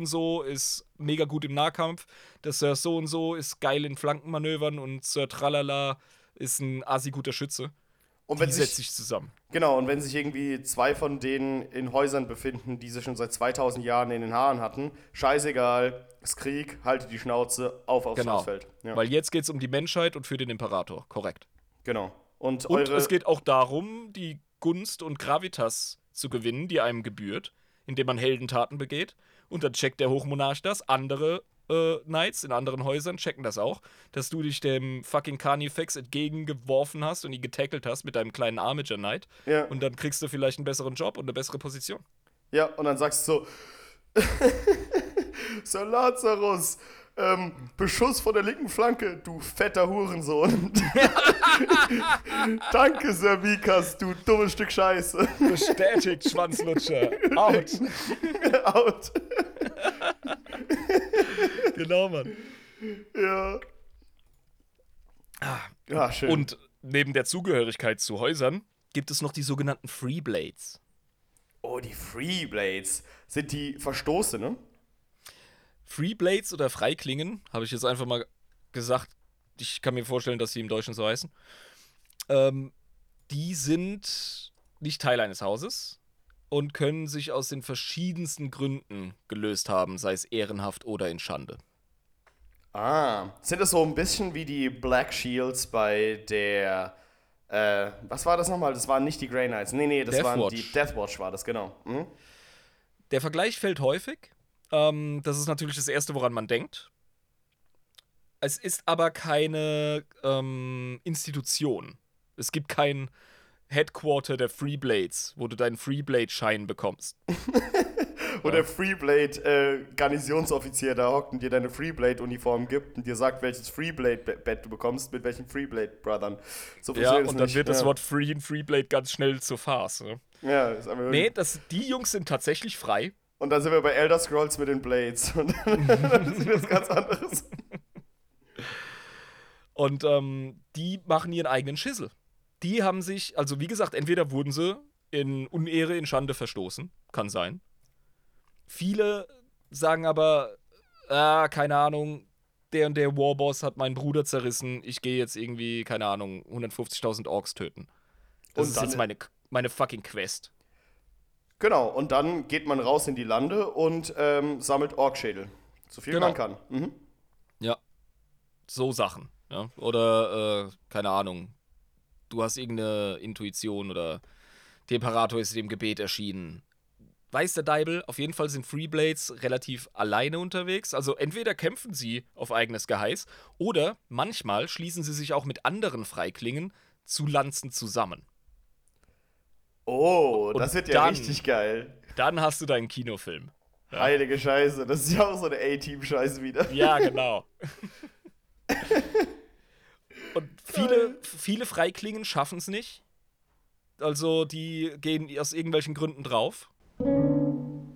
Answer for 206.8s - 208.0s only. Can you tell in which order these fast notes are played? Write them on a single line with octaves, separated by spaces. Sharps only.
B3 C#4 D#3 D3